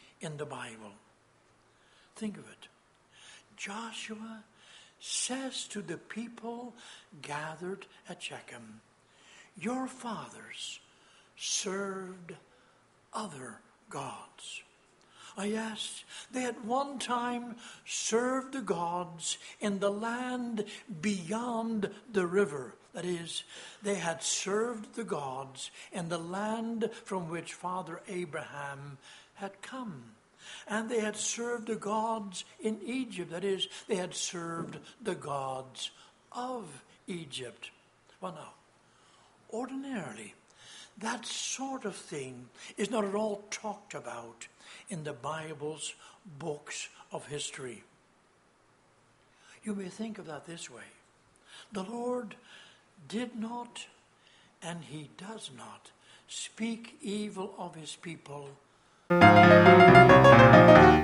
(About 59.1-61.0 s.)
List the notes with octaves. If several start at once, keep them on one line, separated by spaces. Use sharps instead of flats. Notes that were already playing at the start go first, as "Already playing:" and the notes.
Already playing: F3
G#2 F5
F5
F3
D#5
F#3 F5
F5
C2
F5
C2 C#5
C#5
A#2
C5
F3 D#4
D#4
D#2
F#4